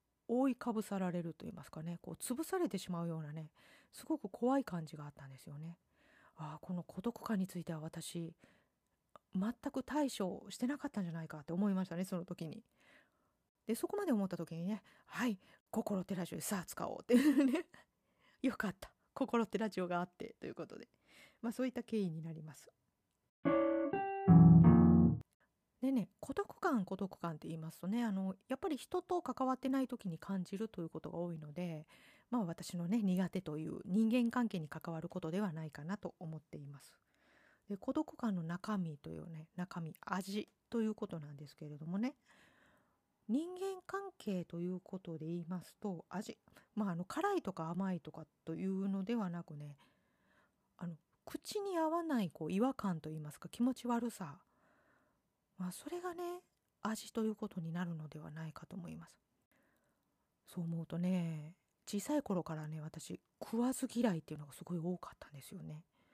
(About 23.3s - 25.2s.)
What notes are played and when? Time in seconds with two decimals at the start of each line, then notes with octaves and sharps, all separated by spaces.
23.45 D4 E4 C#5
23.93 G4
24.28 B1 F#2 E3 F#3
24.64 F2 A#2 D#3 F3